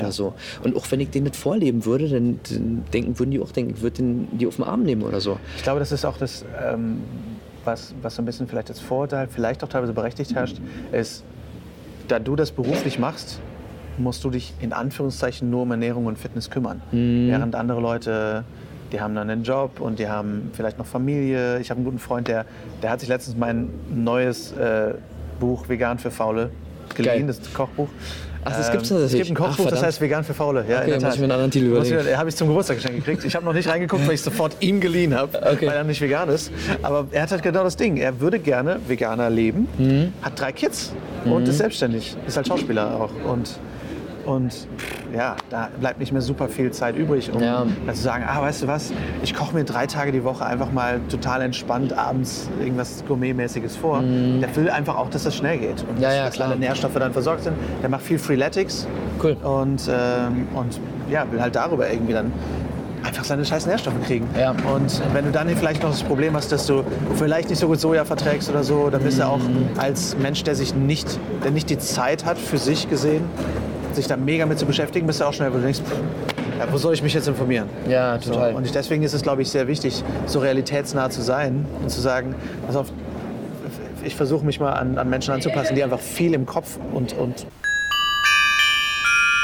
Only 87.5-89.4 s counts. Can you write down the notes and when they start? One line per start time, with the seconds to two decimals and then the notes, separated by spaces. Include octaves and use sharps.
87.64 G#6
87.91 D6 F#7
88.24 D6 G6 A6 D7 D#7 F#7
88.59 A6 D7 F#7 G7
89.05 F6 D7 D#7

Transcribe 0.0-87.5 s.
oder so. Und auch wenn ich denen nicht vorleben würde, dann, dann denken, würden die auch denken, ich würde die auf den Arm nehmen oder so. Ich glaube, das ist auch das, ähm, was, was so ein bisschen vielleicht als Vorurteil, vielleicht auch teilweise berechtigt herrscht, ist, da du das beruflich machst, musst du dich in Anführungszeichen nur um Ernährung und Fitness kümmern. Während andere Leute, die haben dann einen Job und die haben vielleicht noch Familie. Ich habe einen guten Freund, der, der hat sich letztens mein neues äh, Buch Vegan für Faule geliehen, Geil. das Kochbuch. Ach, das Ähm, gibt's Es tatsächlich? gibt ein Ach, Kochbuch, das verdammt. heißt Vegan für Faule. Ja, Okay, in der muss Tat. ich mir einen anderen Titel Muss überlegen. habe ich zum Geburtstag geschenkt gekriegt. Ich habe noch nicht reingeguckt, weil ich sofort ihm geliehen habe, Okay. weil er nicht vegan ist. Aber er hat halt genau das Ding. Er würde gerne Veganer leben, Mhm. hat drei Kids und ist selbstständig. Ist halt Schauspieler auch. Und Und ja, da bleibt nicht mehr super viel Zeit übrig, um Ja. zu sagen, ah, weißt du was, ich koche mir drei Tage die Woche einfach mal total entspannt abends irgendwas Gourmetmäßiges vor. Der will einfach auch, dass das schnell geht und Mhm. Ja, dass, ja, dass alle Nährstoffe dann versorgt sind. Der macht viel Freeletics Cool. und, ähm, und ja, will halt darüber irgendwie dann einfach seine scheiß Nährstoffe kriegen. Ja. Und wenn du dann vielleicht noch das Problem hast, dass du vielleicht nicht so gut Soja verträgst oder so, dann bist du auch Mhm. als Mensch, der sich nicht, der nicht die Zeit hat, für sich gesehen, sich da mega mit zu beschäftigen, bist du auch schnell, wo du denkst, ja, wo soll ich mich jetzt informieren? Ja, total. So, und deswegen ist es, glaube ich, sehr wichtig, so realitätsnah zu sein und zu sagen, pass auf, ich versuche mich mal an, an Menschen anzupassen, die einfach viel im Kopf und, und,